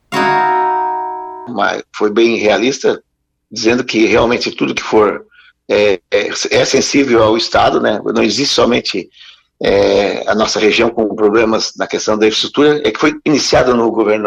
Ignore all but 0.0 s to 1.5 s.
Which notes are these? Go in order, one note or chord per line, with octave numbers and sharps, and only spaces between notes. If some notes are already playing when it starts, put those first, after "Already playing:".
D#4 E4 F#4 F5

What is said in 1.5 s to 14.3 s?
mas foi bem realista, dizendo que realmente tudo que for é, é, é sensível ao Estado, né, não existe somente é, a nossa região com problemas na questão da infraestrutura, é que foi iniciado no governo